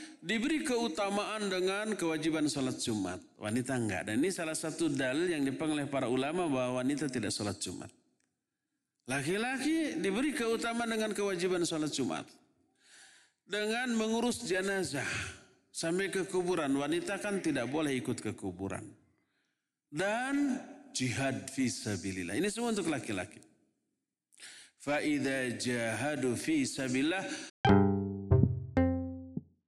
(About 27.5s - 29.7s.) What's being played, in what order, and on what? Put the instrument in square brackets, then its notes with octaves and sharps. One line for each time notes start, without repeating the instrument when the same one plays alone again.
[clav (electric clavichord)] G2 G#4 G5 [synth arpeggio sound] B2
[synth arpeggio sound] F2 G#2 C3
[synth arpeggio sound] F2 [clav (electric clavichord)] C4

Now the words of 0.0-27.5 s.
diberi keutamaan dengan kewajiban sholat Jumat. Wanita enggak. Dan ini salah satu dalil yang dipegang oleh para ulama bahwa wanita tidak sholat Jumat. Laki-laki diberi keutamaan dengan kewajiban sholat Jumat. Dengan mengurus jenazah sampai ke kuburan. Wanita kan tidak boleh ikut ke kuburan dan jihad fi sabilillah. Ini semua untuk laki-laki. Faida jahadu fi sabilillah